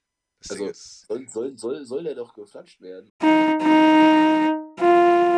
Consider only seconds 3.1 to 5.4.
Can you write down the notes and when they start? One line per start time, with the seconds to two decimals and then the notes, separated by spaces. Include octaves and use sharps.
3.22 D#4
3.62 D#4
4.80 F4